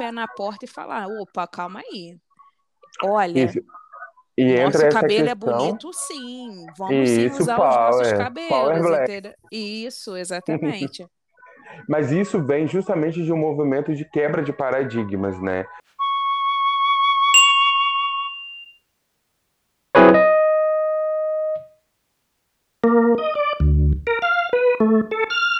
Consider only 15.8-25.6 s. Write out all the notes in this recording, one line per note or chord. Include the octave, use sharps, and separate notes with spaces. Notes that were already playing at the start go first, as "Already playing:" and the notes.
C#6
F7
F#3 C4 E4 G#4 B4 C#5
D#5
A#3
D#5
D5
D2
A#4
F5
B4
A3
A4
F6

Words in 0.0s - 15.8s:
pé na porta e falar: opa, calma aí. Olha, Isso. E nosso entra cabelo é questão. bonito, sim. Vamos sim usar os nossos power. cabelos, Power Black. entendeu? Isso, exatamente. Mas isso vem justamente de um movimento de quebra de paradigmas, né?